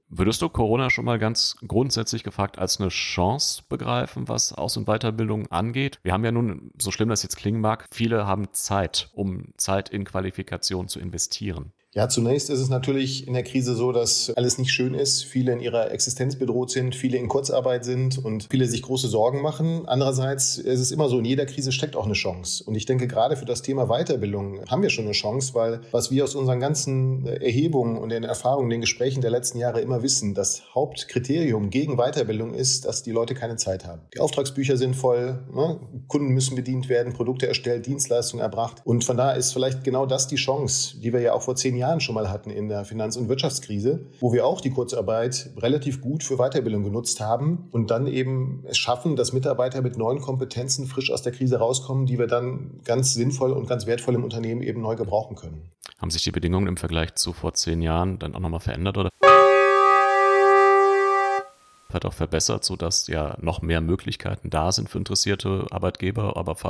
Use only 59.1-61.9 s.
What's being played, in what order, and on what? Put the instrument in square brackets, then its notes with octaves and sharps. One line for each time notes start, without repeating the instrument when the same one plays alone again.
[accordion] G4 [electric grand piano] C#5 D#6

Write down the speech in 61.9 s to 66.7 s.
vielleicht auch verbessert, sodass ja noch mehr Möglichkeiten da sind für interessierte Arbeitgeber, aber vor